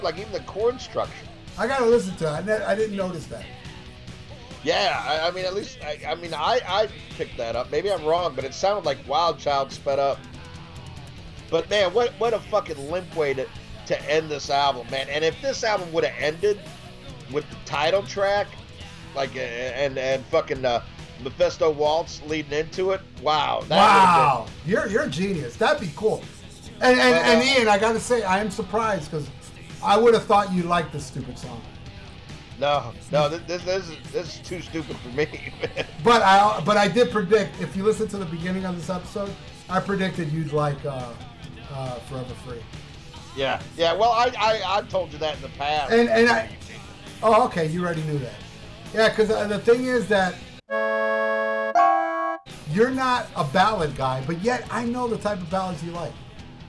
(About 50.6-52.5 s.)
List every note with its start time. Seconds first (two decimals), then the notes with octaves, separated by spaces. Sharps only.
50.71 A3 C#5
51.75 E4 F5 G5 C#6